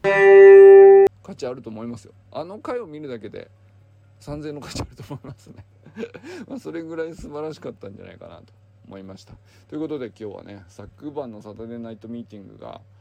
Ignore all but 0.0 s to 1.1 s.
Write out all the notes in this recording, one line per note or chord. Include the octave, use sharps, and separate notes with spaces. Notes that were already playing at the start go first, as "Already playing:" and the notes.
G3